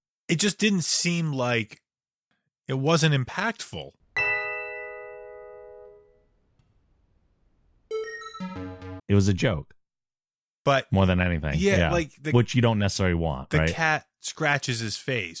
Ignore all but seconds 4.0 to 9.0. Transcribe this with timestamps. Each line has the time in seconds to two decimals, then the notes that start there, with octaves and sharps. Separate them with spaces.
4.17 G#4 B4 D#5 B6 E7
7.91 A4
8.04 A#6
8.21 E6
8.40 F#3
8.56 F#2
8.81 F#2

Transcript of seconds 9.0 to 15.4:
It was a joke But more than anything. Yeah, like the- which you don't necessarily want, the right? cat scratches his face.